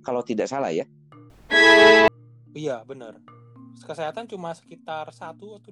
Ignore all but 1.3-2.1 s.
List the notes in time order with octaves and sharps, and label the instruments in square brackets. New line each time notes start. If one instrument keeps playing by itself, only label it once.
[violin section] A3 E4 G#4 G#6 B6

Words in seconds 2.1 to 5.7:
Iya benar. Kesehatan cuma sekitar satu atau